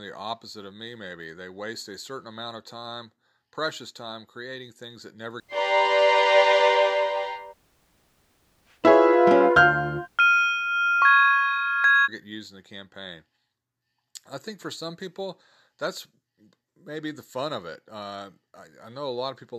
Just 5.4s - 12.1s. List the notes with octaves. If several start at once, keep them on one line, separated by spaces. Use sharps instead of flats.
G4 B4 D5 G5 A#5 C6
E4 F4 G#4 B4 C#5 E5
G3 C#4
D2 F6 G6
F6 D#7
C#6 G#6
G#6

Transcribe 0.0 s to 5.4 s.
the opposite of me. Maybe they waste a certain amount of time, precious time, creating things that never